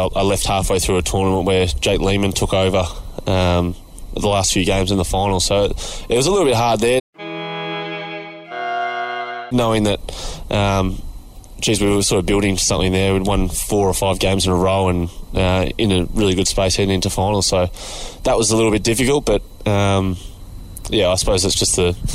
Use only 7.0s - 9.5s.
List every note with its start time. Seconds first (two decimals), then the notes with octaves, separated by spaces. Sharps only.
7.19 E3 G#3
8.51 B2 F5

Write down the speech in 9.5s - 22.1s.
knowing that. Um, geez, we were sort of building something there. We'd won four or five games in a row and uh, in a really good space heading into finals. So that was a little bit difficult, but um, yeah, I suppose it's just the,